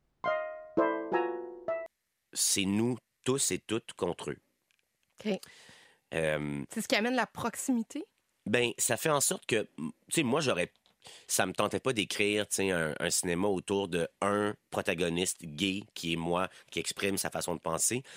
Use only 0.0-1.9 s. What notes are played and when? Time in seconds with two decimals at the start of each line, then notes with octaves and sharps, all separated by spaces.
0.24 D#5 F5 C6
0.77 E4 A4 C5 D5
1.12 F4 F#4 B4 G#5 A#5 E6
1.68 E5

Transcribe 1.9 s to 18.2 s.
c'est nous tous et toutes contre eux. OK. Euh, C'est ce qui amène la proximité? ben, ça fait en sorte que, tu sais, moi, j'aurais. Ça me tentait pas d'écrire, tu sais, un, un cinéma autour de un protagoniste gay qui est moi, qui exprime sa façon de penser.